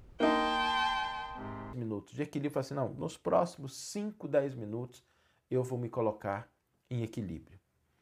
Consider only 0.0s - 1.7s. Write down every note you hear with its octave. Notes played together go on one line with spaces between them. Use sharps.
A#3 D#4 G5 A5 C6
G#2 C3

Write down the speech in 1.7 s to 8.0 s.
minutos de equilíbrio. Assim, não, nos próximos 5, 10 minutos eu vou me colocar em equilíbrio.